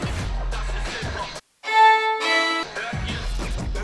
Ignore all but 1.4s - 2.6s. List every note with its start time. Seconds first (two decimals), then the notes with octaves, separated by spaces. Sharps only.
1.64 A4 A5
2.20 E4 E5